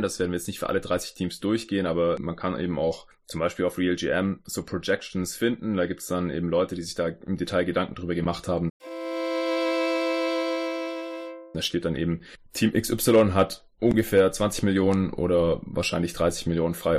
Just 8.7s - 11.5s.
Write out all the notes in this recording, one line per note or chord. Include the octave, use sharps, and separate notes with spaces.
E4 C5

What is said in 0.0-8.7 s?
Das werden wir jetzt nicht für alle 30 Teams durchgehen, aber man kann eben auch zum Beispiel auf RealGM so Projections finden. Da gibt es dann eben Leute, die sich da im Detail Gedanken drüber gemacht haben.